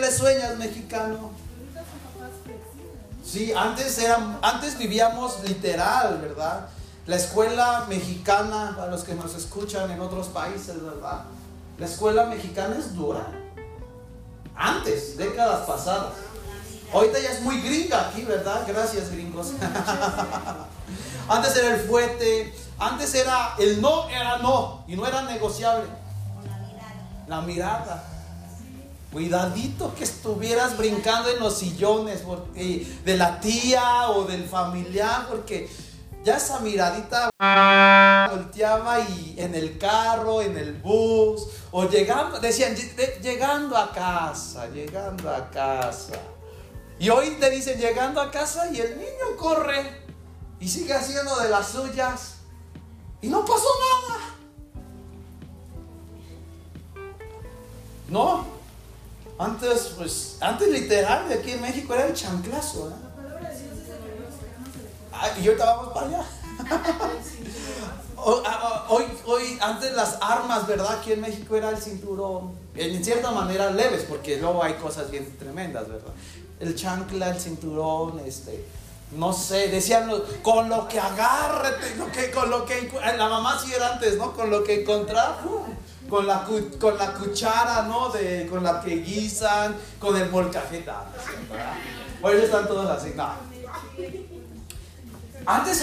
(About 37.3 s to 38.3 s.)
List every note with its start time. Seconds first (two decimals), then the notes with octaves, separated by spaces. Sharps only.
37.41 G3
37.55 G3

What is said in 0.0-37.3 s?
le sueñas, mexicano? Sí, antes, era, antes vivíamos literal, ¿verdad? La escuela mexicana, para los que nos escuchan en otros países, ¿verdad? La escuela mexicana es dura. Antes, décadas pasadas. Ahorita ya es muy gringa aquí, ¿verdad? Gracias, gringos. antes era el fuete, antes era el no, era no, y no era negociable la mirada. Cuidadito que estuvieras brincando en los sillones de la tía o del familiar, porque ya esa miradita